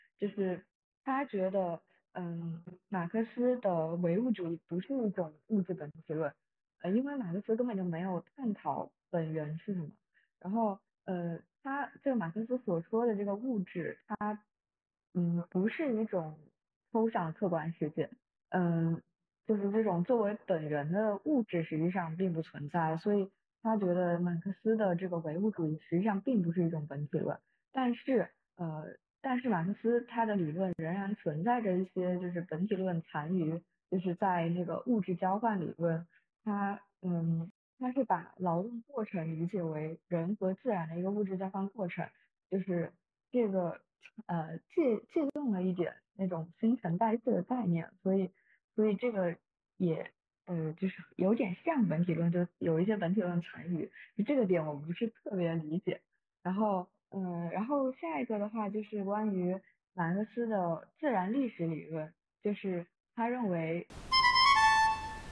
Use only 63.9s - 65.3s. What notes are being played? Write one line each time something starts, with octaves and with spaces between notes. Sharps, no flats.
C6
B5
C6
C#6
A5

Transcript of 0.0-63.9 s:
就是他觉得嗯，马克思的唯物主义不是一种物质本体论，呃，因为马克思根本就没有探讨。本源是什么。然后呃，他这个马克思所说的这个物质，它嗯不是一种抽象客观世界，嗯，就是这种作为本源的物质实际上并不存在，所以他觉得马克思的这个唯物主义实际上并不是一种本体论，但是呃。但是马克思他的理论仍然存在着一些就是本体论残余，就是在那个物质交换理论，他嗯他是把劳动过程理解为人和自然的一个物质交换过程，就是这个呃借借用了一点那种新陈代谢的概念，所以所以这个也呃就是有点像本体论，就有一些本体论残余，这个点我不是特别理解，然后。嗯，然后下一个的话就是关于马克思的自然历史理论，就是他认为，